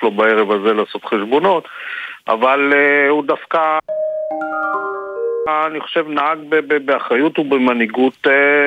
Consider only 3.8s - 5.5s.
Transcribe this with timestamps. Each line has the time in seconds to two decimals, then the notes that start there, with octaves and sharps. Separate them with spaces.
3.89 D5 D#5
4.10 D5
4.31 D#4 G5
4.41 F6
4.52 D5 D#6
4.63 D6
4.73 G4 C6
4.94 D5
5.16 A#4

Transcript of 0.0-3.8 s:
לא בערב הזה לעשות חשבונות, אבל uh, הוא דווקא,